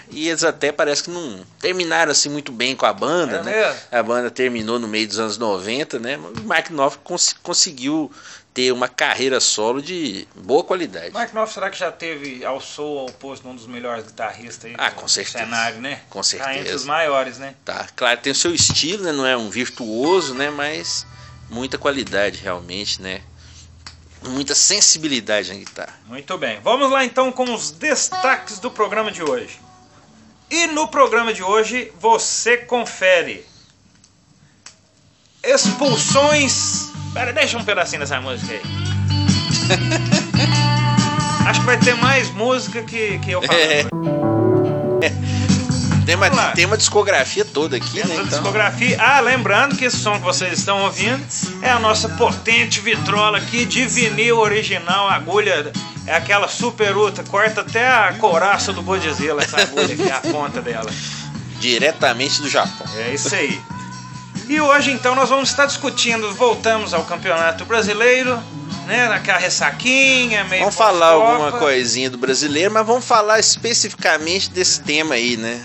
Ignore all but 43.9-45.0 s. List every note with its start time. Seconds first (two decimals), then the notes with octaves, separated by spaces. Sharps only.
43.92 E3
44.06 D3
44.22 A2
44.37 B2
44.53 D3
44.68 D3
44.83 B2